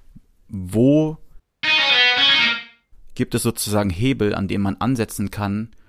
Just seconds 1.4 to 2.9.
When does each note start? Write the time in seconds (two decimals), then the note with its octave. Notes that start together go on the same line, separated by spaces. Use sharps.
1.65 D#4
1.80 C#4
1.91 B3
2.17 C#4
2.30 D#4
2.39 A#3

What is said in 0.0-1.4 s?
wo